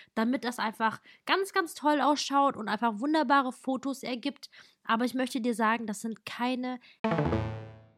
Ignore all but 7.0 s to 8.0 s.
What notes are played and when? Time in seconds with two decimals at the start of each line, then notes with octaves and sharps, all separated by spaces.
7.04 A3
7.11 E3
7.18 D3
7.25 E2
7.32 A2